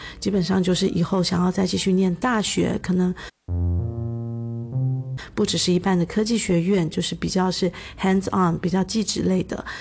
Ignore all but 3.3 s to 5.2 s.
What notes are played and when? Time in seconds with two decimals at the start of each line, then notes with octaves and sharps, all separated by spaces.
3.48 F2
3.79 A#2
4.72 C3